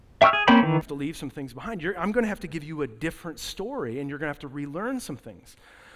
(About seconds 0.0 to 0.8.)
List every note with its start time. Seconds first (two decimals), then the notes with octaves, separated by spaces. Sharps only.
0.22 E5 G5 C#6 E6 F6
0.33 G#4
0.48 A#3 C4 C#4 G5 B5
0.62 D#3 E3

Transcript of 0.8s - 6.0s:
have to leave some things behind. You're, i'm going to have to give you a different story and you're going to have to relearn some things